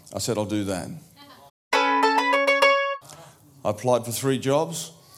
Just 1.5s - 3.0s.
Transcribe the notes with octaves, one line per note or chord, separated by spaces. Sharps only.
C#4 A4 B4 B5
A4 A5
B4 B5
C#5 C#6
C#5 C#6
C#5 C#6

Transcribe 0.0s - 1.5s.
I said, I'll do that.